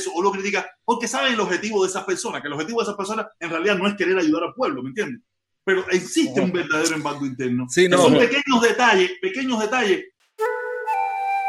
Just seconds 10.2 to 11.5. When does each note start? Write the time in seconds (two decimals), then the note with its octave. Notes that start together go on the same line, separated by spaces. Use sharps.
10.39 A4
10.46 B4
10.86 A5
10.94 G5